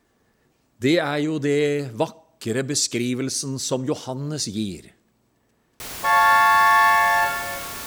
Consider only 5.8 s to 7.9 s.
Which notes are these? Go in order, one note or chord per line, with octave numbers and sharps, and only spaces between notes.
C#5 F5 A5 C#6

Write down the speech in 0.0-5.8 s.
det er jo det vakre beskrivelsen som Johannes gir,